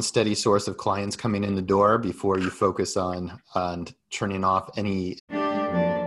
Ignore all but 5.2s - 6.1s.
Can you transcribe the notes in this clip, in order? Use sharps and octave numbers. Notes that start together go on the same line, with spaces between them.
A3 D4 G4
F2 F#3 A#3 D4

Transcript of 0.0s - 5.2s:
steady source of clients coming in the door before you focus on on turning off any